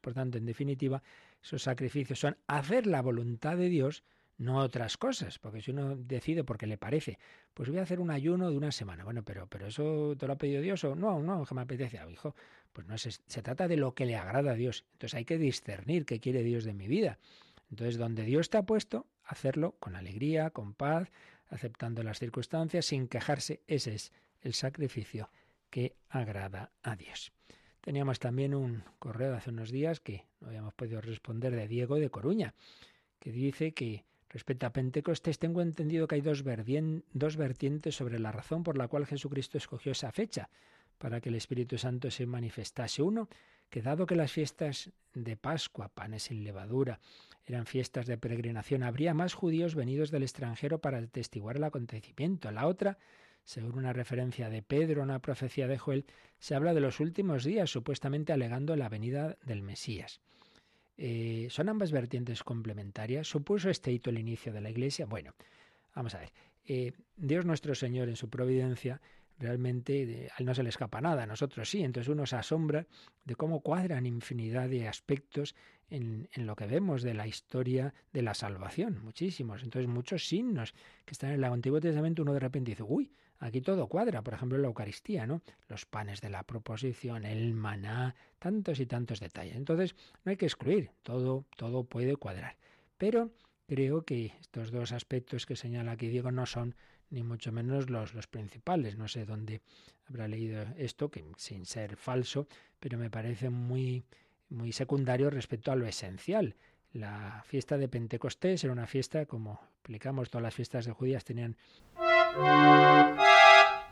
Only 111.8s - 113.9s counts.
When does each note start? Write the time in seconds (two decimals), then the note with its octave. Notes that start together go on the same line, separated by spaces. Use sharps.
111.98 F4 E5
112.35 D3 F#4 C5
113.18 G4 E5 F5 G#5 D#6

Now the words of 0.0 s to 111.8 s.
Por tanto, en definitiva, esos sacrificios son hacer la voluntad de Dios, no otras cosas, porque si uno decide porque le parece, pues voy a hacer un ayuno de una semana, bueno, pero, pero eso te lo ha pedido Dios o no, no, que me apetece, ah, hijo, pues no se, se trata de lo que le agrada a Dios, entonces hay que discernir qué quiere Dios de mi vida. Entonces, donde Dios te ha puesto, hacerlo con alegría, con paz, aceptando las circunstancias, sin quejarse, ese es el sacrificio que agrada a Dios. Teníamos también un correo de hace unos días que no habíamos podido responder de Diego de Coruña, que dice que Respecto a Pentecostés, tengo entendido que hay dos, vertientes sobre la razón por la cual Jesucristo escogió esa fecha para que el Espíritu Santo se manifestase. Uno, que dado que las fiestas de Pascua, panes sin levadura, eran fiestas de peregrinación, habría más judíos venidos del extranjero para atestiguar el acontecimiento. La otra, según una referencia de Pedro, una profecía de Joel, se habla de los últimos días, supuestamente alegando la venida del Mesías. Eh, ¿Son ambas vertientes complementarias? ¿Supuso este hito el inicio de la Iglesia? Bueno, vamos a ver. Eh, Dios nuestro Señor en su providencia realmente a él no se le escapa nada, a nosotros sí. Entonces uno se asombra de cómo cuadran infinidad de aspectos en, en, lo que vemos de la historia de la salvación, muchísimos. Entonces muchos signos que están en el Antiguo Testamento, uno de repente dice, uy, aquí todo cuadra. Por ejemplo, la Eucaristía, ¿no? Los panes de la proposición, el maná, tantos y tantos detalles. Entonces no hay que excluir, todo, todo puede cuadrar. Pero creo que estos dos aspectos que señala aquí Diego no son ni mucho menos los, los principales. No sé dónde habrá leído esto, que sin ser falso, pero me parece muy, muy secundario respecto a lo esencial. La fiesta de Pentecostés era una fiesta, como explicamos, todas las fiestas de judías tenían,